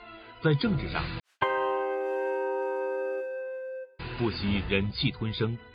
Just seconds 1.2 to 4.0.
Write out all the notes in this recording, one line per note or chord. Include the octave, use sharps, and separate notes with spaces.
D#4 G4 C5 C6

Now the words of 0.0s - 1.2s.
在政治上